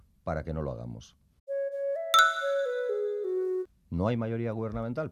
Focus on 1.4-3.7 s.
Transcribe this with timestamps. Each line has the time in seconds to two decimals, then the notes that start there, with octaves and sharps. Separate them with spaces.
1.48 C#5
1.72 C#5
1.96 E5
2.14 E6
2.19 F#6
2.42 C#5
2.66 B4
2.89 G#4
3.24 F#4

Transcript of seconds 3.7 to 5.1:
¿No hay mayoría gubernamental?